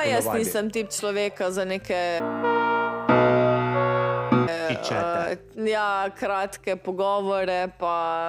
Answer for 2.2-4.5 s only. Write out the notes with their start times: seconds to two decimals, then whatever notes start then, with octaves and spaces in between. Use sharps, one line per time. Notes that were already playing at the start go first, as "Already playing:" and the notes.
Already playing: A#1 A#2
2.43 A#4
3.09 B1 B2 D#5
3.75 C#5
4.32 B2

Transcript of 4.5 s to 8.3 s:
Tičete. uh, ja, kratke pogovore, pa